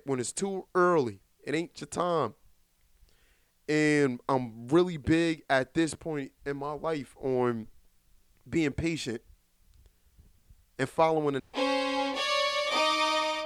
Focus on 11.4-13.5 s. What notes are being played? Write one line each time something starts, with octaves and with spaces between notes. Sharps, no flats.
C#4 C5
C#5 D5
D#4 D#5 D6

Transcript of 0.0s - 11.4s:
when it's too early. It ain't your time. And I'm really big at this point in my life on being patient and following the